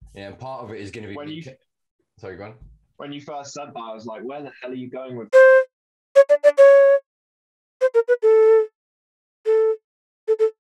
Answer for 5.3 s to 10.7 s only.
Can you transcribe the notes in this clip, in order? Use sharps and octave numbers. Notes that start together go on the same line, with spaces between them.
C5
C#5
D5
D5
C#5
C5
A#4
B4
A4
A4
A4
A4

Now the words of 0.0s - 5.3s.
Yeah, and part of it is going to be when you, sorry, go on. When you first said that, I was like, "Where the hell are you going with